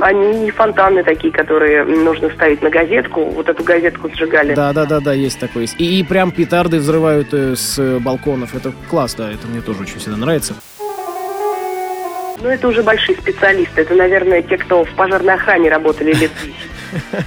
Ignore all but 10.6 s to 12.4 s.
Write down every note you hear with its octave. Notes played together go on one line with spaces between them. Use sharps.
G#4
G4
F#4
F4
F#4
G4
G#4
F#4
F#4
F4
F#4